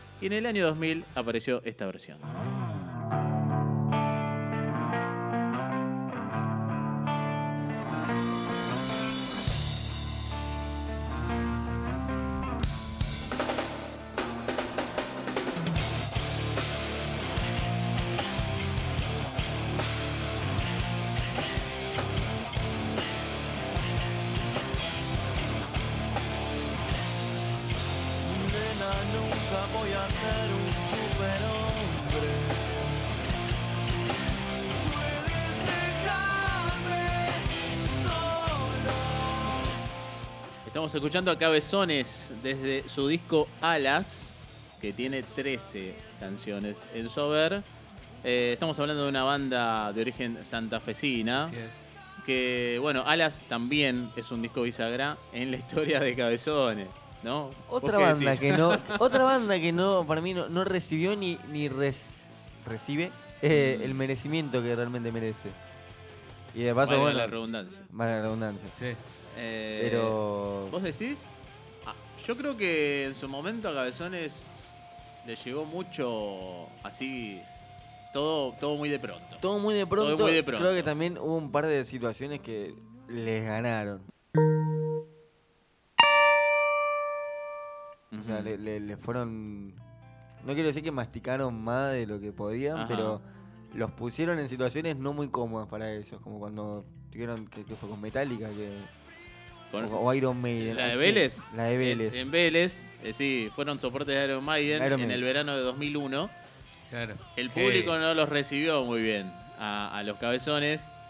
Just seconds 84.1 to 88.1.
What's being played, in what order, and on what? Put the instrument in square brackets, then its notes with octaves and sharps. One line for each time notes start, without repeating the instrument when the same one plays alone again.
[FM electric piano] D#3 A#4
[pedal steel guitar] D5 A#5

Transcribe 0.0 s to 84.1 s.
Y en el año 2000 apareció esta versión. Nunca voy a ser un superhombre. Puedes dejarme solo. Estamos escuchando a Cabezones desde su disco Alas, que tiene 13 canciones en su haber. Eh, estamos hablando de una banda de origen santafesina. Así es. Que, bueno, Alas también es un disco bisagra en la historia de Cabezones, ¿no? Otra ¿Vos qué banda decís? que no, otra banda que no, para mí no, no recibió ni, ni res- recibe eh, el merecimiento que realmente merece. Y de paso, Valga bueno, la redundancia. vale la redundancia. Sí. Eh, Pero ¿Vos decís? Ah, yo creo que en su momento a Cabezones le llegó mucho así, todo, todo muy de pronto. todo muy de pronto. muy de pronto. Creo que también hubo un par de situaciones que les ganaron.